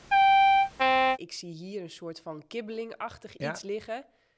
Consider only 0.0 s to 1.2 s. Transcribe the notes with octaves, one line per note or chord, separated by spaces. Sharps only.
G5
C4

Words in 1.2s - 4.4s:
Ik zie hier een soort van kibbelingachtig ja. iets liggen.